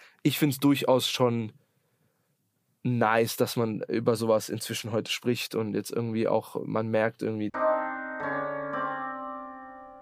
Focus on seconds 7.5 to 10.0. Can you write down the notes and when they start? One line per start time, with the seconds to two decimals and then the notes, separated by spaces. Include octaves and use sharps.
7.54 C4 D4 D#4
8.20 D3 C#4
8.73 C4 D5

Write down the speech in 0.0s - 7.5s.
ich finde es durchaus schon nice, dass man über sowas inzwischen heute spricht und jetzt irgendwie auch, man merkt irgendwie,